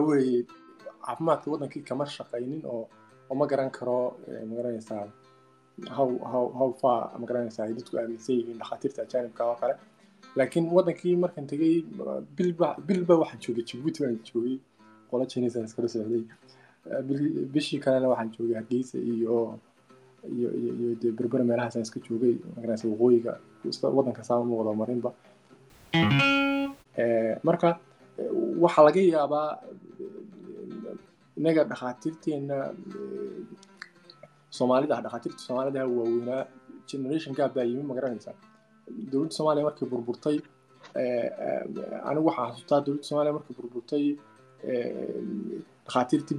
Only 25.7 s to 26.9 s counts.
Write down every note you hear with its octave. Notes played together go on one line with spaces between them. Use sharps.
E3
G#2
C#3
C#4